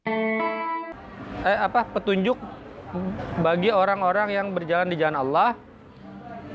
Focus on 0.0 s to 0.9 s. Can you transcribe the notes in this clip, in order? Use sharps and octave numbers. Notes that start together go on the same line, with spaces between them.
A3
E4